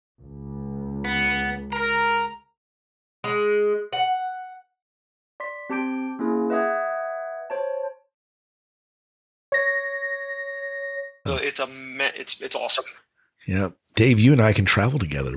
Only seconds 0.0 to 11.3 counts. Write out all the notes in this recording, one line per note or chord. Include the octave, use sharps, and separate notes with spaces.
C#2
B3
A#4 A#5
G#3
F#5
D5 C6 B6
C4 G4 A5 D6 G6 D7
A#3 C#4 E4 G#4
B4 D#5 E5 F#5 D#6 G#6
C5 C#5 A5
C#5 A#6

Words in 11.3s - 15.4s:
So it's a it's it's awesome. Yeah, Dave, you and I can travel together.